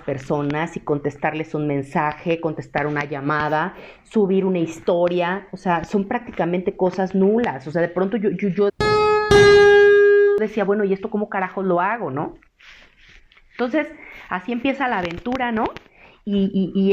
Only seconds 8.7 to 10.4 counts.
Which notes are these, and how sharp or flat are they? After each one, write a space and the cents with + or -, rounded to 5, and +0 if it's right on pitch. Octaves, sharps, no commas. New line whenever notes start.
G#4 +35
G#4 -30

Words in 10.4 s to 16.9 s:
decía, bueno, ¿y esto cómo carajo lo hago, no? Entonces, así empieza la aventura, ¿no? Y,